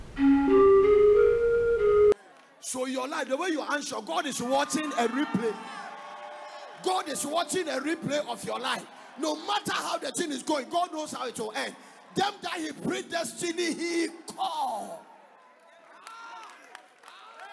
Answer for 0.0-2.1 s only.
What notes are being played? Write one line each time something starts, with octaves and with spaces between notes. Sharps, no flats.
C#4
G4
G#4
A#4
G#4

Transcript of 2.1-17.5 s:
So your life, the way you answer, God is watching a replay. God is watching a replay of your life. No matter how the thing is going, God knows how it will end. Them that He predestined, He called.